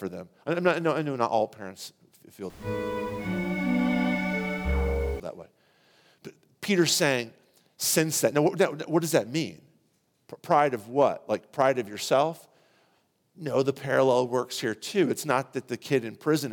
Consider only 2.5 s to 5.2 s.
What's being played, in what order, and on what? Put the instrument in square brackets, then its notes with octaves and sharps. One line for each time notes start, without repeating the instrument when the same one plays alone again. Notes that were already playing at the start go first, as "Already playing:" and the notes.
[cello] G#2 B4 [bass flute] A3
[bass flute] F3 [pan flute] F#3 [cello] D4 F#5
[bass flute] B3
A4
[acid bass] C#2 [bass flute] A#4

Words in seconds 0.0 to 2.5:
for them. I'm not, no, I know not all parents feel